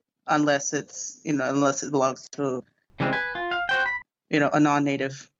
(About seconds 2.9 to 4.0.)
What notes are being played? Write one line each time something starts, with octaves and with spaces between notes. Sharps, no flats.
C#3 E3 G3 G#3 C4
B4 G#5
F4
F5
F#4 C5 G5
B5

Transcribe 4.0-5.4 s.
you know a non-native